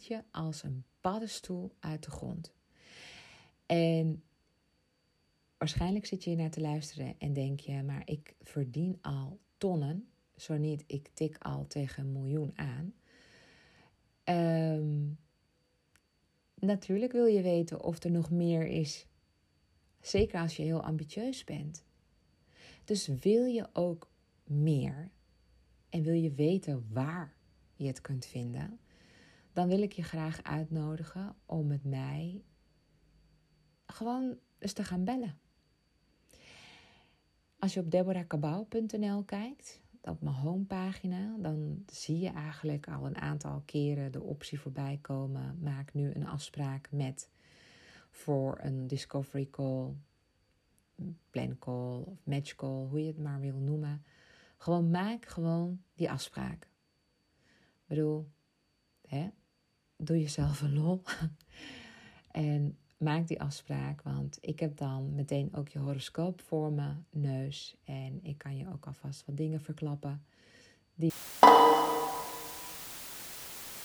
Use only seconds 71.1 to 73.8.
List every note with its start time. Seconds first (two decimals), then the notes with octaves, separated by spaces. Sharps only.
71.43 D3 D#3 B5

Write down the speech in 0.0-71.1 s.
je als een paddenstoel uit de grond. En waarschijnlijk zit je hier naar te luisteren en denk je, maar ik verdien al tonnen, zo niet, ik tik al tegen een miljoen aan. Um, natuurlijk wil je weten of er nog meer is, zeker als je heel ambitieus bent. Dus wil je ook meer en wil je weten waar je het kunt vinden, dan wil ik je graag uitnodigen om met mij gewoon eens te gaan bellen. Als je op deborahkabau.nl kijkt, op mijn homepagina, dan zie je eigenlijk al een aantal keren de optie voorbij komen. Maak nu een afspraak met voor een discovery call, plan call of match call, hoe je het maar wil noemen. Gewoon maak gewoon die afspraak. Ik bedoel, hè? doe jezelf een lol. en maak die afspraak, want ik heb dan meteen ook je horoscoop voor me neus. En ik kan je ook alvast wat dingen verklappen die